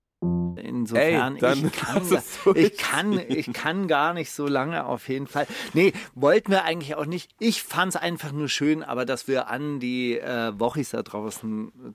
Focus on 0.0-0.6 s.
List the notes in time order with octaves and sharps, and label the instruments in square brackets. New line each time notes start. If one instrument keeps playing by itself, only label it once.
[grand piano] F2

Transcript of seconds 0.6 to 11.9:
Insofern, Ey, dann ich, kann, durch. ich, kann, ich kann gar nicht so lange auf jeden Fall. Nee, wollten wir eigentlich auch nicht. Ich fand es einfach nur schön, aber dass wir an die äh, Wochis da draußen